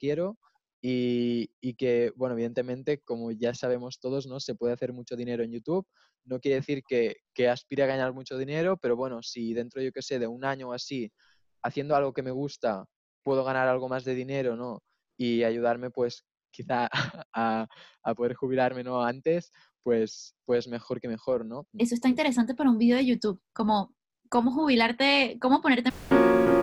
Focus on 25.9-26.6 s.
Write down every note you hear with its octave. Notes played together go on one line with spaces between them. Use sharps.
F3 A#3 C#4 F#4
F3 A#3 C#4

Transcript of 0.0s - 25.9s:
quiero y, y, que, bueno, evidentemente, como ya sabemos todos, ¿no? Se puede hacer mucho dinero en YouTube. No quiere decir que, que aspire a ganar mucho dinero, pero bueno, si dentro, yo que sé, de un año o así, haciendo algo que me gusta, puedo ganar algo más de dinero, ¿no? Y ayudarme, pues, quizá a, a poder jubilarme, ¿no? Antes, pues, pues mejor que mejor, ¿no? Eso está interesante para un video de YouTube, como cómo jubilarte, cómo ponerte